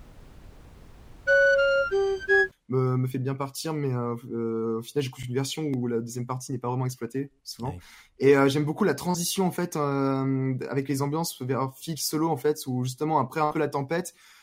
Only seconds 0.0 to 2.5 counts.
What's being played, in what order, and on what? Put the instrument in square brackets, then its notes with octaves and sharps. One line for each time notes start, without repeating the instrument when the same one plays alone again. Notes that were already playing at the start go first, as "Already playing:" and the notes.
[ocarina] C#5 [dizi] F#6
[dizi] F6
[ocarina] G4 [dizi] G6
[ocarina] G4 [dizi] G#6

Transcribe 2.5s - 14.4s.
me, me fait bien partir, mais euh, euh, au final, j'écoute une version où la deuxième partie n'est pas vraiment exploitée souvent. Ouais. Et euh, j'aime beaucoup la transition en fait euh, avec les ambiances vers Phil solo en fait, où justement après un peu la tempête